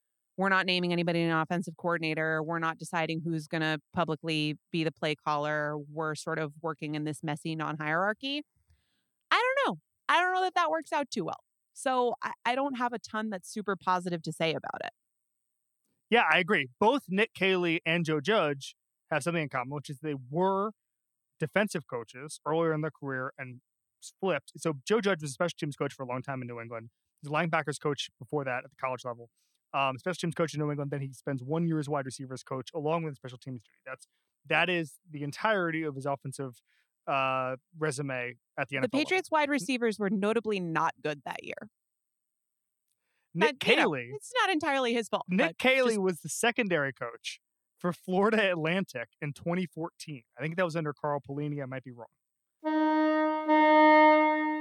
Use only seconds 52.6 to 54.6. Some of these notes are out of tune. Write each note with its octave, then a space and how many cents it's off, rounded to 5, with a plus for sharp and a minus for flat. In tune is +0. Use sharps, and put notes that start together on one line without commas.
D#4 -5
D#4 -25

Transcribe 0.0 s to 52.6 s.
we're not naming anybody an offensive coordinator. We're not deciding who's going to publicly be the play caller. We're sort of working in this messy non hierarchy. I don't know. I don't know that that works out too well. So I, I don't have a ton that's super positive to say about it. Yeah, I agree. Both Nick Caley and Joe Judge have something in common, which is they were defensive coaches earlier in their career and flipped. So Joe Judge was a special teams coach for a long time in New England. He was a linebackers coach before that at the college level. Um, special teams coach in New England. Then he spends one year as wide receivers coach along with special teams duty. That's that is the entirety of his offensive uh, resume at the NFL. The Patriots wide receivers were notably not good that year. Nick But, you know, Caley. it's not entirely his fault. Nick Caley just- was the secondary coach for Florida Atlantic in 2014. I think that was under Carl Pelini. I might be wrong.